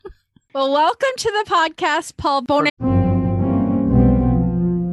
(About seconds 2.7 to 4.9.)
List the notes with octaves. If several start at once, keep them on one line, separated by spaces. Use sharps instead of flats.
G1 F#2 F3 C4
E3 G3 A#3 C4 C#4
F1 B1 B2 G3 B3 C4
F3